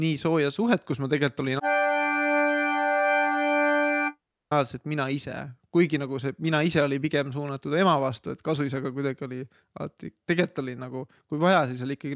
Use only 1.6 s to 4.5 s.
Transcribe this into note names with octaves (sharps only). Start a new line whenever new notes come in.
D4 G5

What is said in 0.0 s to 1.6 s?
nii sooja suhet, kus ma tegelikult olin